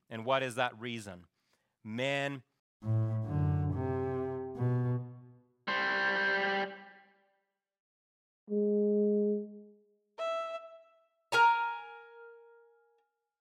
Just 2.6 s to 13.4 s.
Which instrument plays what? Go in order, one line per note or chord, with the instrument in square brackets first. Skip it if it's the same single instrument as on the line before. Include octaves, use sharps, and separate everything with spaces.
[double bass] A2
F#2 D3
C3
B2
[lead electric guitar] G3 C5
[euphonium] G#3
[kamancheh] E5
[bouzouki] A#4 G#5 A#5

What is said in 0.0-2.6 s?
And what is that reason? Man